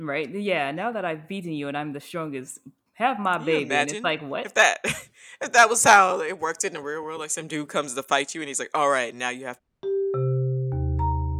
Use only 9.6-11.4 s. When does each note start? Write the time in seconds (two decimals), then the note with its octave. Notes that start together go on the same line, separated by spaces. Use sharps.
9.83 G4
10.14 C3
10.72 D#2
10.99 A#5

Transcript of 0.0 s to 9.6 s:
right. Yeah, now that I've beaten you and I'm the strongest, have my Can baby. And it's like, what? if that if that was how it worked in the real world? Like some dude comes to fight you and he's like, "All right, now you have